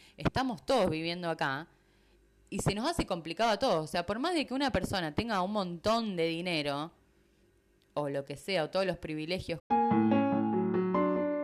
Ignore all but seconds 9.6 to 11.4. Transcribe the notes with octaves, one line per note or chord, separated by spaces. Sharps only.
A#3 G#5
A2
C#4
A2
F#3
F#3
D4 C6
D4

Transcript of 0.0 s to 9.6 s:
estamos todos viviendo acá y se nos hace complicado a todos. O sea, por más de que una persona tenga un montón de dinero, o lo que sea, o todos los privilegios